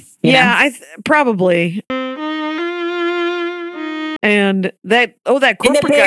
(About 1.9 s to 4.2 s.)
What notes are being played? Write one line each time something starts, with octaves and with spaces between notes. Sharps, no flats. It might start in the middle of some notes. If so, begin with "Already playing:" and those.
Already playing: C4
D#4
F4
D#4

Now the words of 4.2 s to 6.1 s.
And that oh, that In the corporate Bay guy.